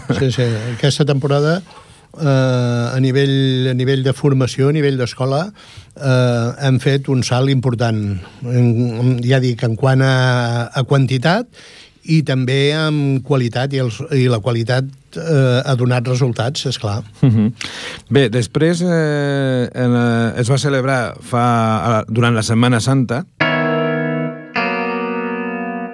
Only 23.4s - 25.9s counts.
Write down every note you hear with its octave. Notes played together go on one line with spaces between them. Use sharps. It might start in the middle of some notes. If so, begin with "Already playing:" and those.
D#3 B3 E4 A#4 C#5
F#3 A#3 B3